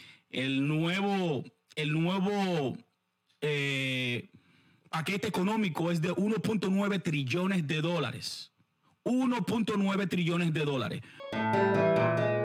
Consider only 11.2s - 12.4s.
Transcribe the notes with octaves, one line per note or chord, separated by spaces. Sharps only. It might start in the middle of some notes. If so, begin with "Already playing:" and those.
Already playing: C#5
A2
G3
E3
A#2
G#3